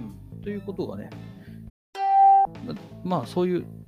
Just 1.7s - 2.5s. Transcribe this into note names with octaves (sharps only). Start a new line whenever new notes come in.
G4